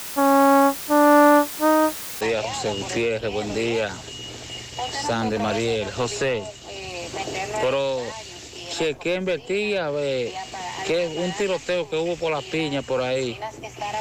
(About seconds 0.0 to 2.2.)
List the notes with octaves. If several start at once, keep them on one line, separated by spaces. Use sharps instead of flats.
C#4
D4
D#4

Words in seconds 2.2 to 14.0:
días, José Gutiérrez, buen día. Sandy Mariel, José. Pero chequea, investiga, a que es un tiroteo que hubo por la piña por ahí,